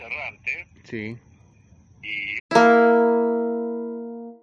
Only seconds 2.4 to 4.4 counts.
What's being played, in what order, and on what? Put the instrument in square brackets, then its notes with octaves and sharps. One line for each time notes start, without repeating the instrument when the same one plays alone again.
[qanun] A#3 E4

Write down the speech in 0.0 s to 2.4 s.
errante. Sí. Y